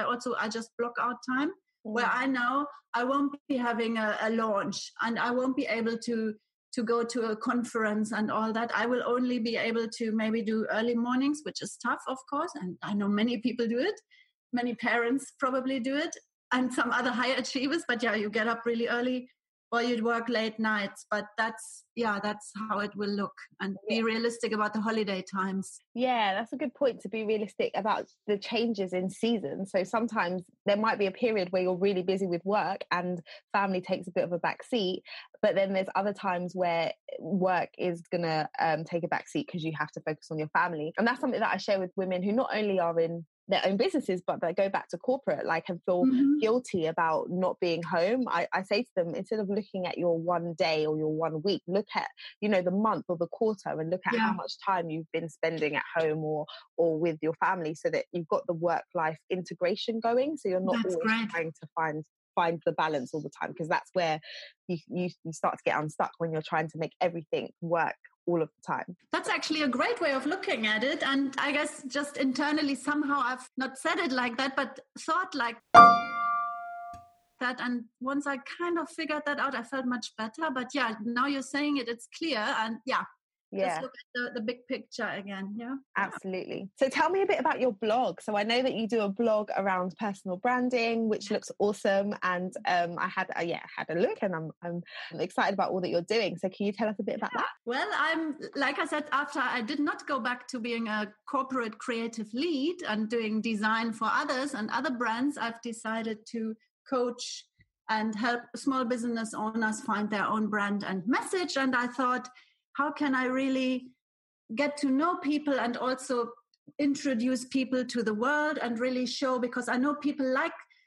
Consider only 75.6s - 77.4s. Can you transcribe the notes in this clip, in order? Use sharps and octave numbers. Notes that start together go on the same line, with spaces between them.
F5 D6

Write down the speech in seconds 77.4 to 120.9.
that. And once I kind of figured that out, I felt much better. But yeah, now you're saying it, it's clear. And yeah, yeah. Let's look at the, the big picture again. Yeah. Absolutely. So tell me a bit about your blog. So I know that you do a blog around personal branding, which looks awesome. And um, I had, uh, yeah, had a look and I'm, I'm excited about all that you're doing. So can you tell us a bit about that? Well, I'm, like I said, after I did not go back to being a corporate creative lead and doing design for others and other brands, I've decided to coach and help small business owners find their own brand and message. And I thought, how can I really get to know people and also introduce people to the world and really show because I know people like